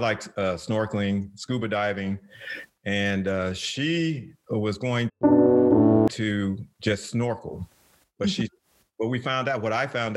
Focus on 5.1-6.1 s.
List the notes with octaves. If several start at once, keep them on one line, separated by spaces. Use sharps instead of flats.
B2 D4
A2 D4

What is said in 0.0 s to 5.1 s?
liked uh, snorkeling, scuba diving, and uh, she was going